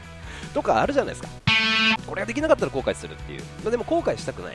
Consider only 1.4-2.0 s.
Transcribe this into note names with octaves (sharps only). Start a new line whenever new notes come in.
A3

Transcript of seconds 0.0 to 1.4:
とかあるじゃないですか。